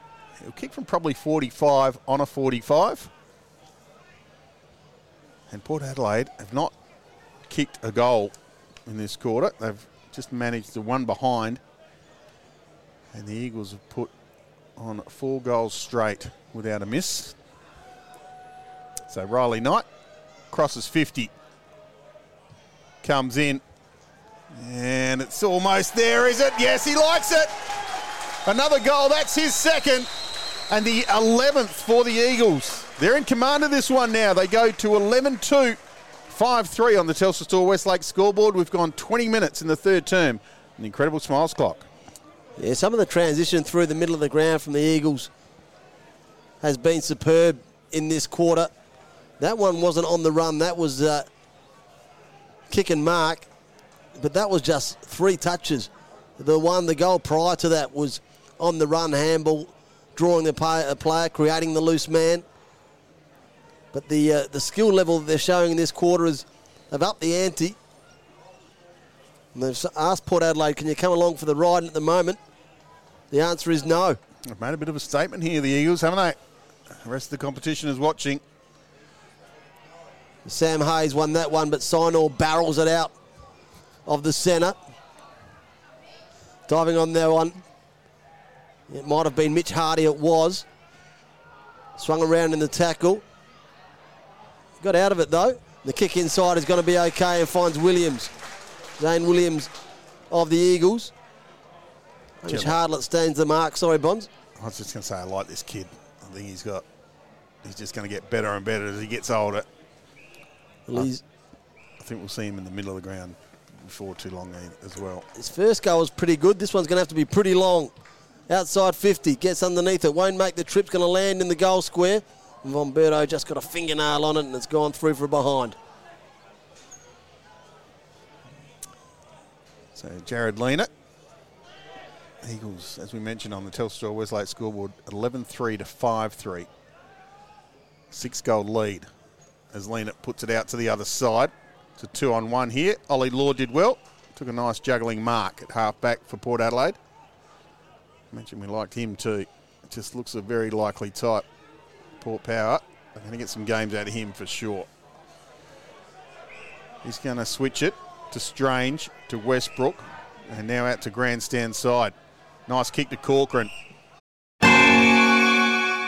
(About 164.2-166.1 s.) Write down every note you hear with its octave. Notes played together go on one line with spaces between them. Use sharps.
A#3 C#4 F#4 C5 G#5 A5 C#6 D6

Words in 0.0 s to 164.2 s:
he'll kick from probably 45 on a 45. And Port Adelaide have not kicked a goal in this quarter. They've just managed the one behind. And the Eagles have put on four goals straight without a miss. So Riley Knight crosses 50. Comes in. And it's almost there, is it? Yes, he likes it. Another goal. That's his second. And the 11th for the Eagles. They're in command of this one now. They go to 11 2, 5 3 on the Telstra Store Westlake scoreboard. We've gone 20 minutes in the third term. An incredible smiles clock. Yeah, some of the transition through the middle of the ground from the Eagles has been superb in this quarter. That one wasn't on the run. That was uh, kick and mark, but that was just three touches. The one, the goal prior to that was on the run handball, drawing the play, a player, creating the loose man. But the uh, the skill level that they're showing in this quarter is have upped the ante. And they've asked Port Adelaide, can you come along for the ride? And at the moment, the answer is no. They've made a bit of a statement here, the Eagles, haven't they? The rest of the competition is watching. Sam Hayes won that one, but Sinor barrels it out of the centre. Diving on that one. It might have been Mitch Hardy, it was. Swung around in the tackle. Got out of it though. The kick inside is going to be okay and finds Williams. Zane Williams of the Eagles. Mitch Hardlett stands the mark. Sorry, Bonds. I was just going to say, I like this kid. I think he's got, he's just going to get better and better as he gets older. Well, he's- I think we'll see him in the middle of the ground before too long eh, as well. His first goal was pretty good. This one's going to have to be pretty long. Outside 50, gets underneath it, won't make the trip, going to land in the goal square. And Von Bertouch just got a fingernail on it and it's gone through for behind. So Jarrod Lienert. Eagles, as we mentioned on the Telstra Westlake scoreboard, 11-3 to 5-3. Six goal lead as Lienert puts it out to the other side. It's a two on one here. Ollie Lord did well. Took a nice juggling mark at half back for Port Adelaide. Mentioned we liked him too. Just looks a very likely type. Port Power are going to get some games out of him for sure. He's going to switch it to Strange to Westbrook and now out to grandstand side. Nice kick to Corcoran.